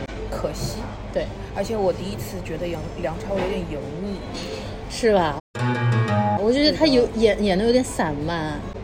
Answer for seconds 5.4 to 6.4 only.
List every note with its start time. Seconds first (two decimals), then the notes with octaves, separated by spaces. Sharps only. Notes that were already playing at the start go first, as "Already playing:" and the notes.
5.55 A#2
5.59 B2
5.75 A#2
5.92 A2
6.08 G#2